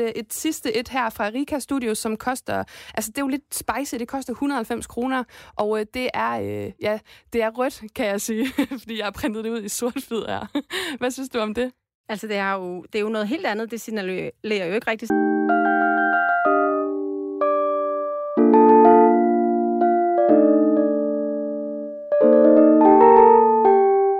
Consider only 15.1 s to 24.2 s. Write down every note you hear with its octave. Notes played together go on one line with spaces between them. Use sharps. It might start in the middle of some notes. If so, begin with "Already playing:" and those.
Already playing: A3 D#4 G4 G5 G6
F5 F6
G5 G6
F5 F6
G5 G6
F5 F6
F5 F6
D4 G4 D#5 D#6
D5 D6
A#3 D4 F4 A4
A4 A5
A4 A5
F4 F5
F4 F5
D5
A3 D4 D#4 A4 D#5
D5
D5
A#3 D#4 A4 C5
D5
D#4 D#5
D#4 D#5
A5
G4 G5
A#4 A#5
A4 A5
G4 G5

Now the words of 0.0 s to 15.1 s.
øh, et sidste et her fra Rika Studios, som koster, altså det er jo lidt spicy, det koster 190 kroner, og øh, det er, øh, ja, det er rødt, kan jeg sige, fordi jeg har printet det ud i sort-hvid her. Hvad synes du om det? Altså, det er, jo, det er jo noget helt andet. Det signalerer jo ikke rigtig